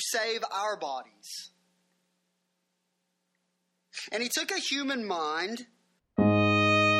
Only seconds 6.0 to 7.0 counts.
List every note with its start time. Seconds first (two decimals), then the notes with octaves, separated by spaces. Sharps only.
6.18 G#2 G#3 D#5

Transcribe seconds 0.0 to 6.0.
save our bodies. And he took a human mind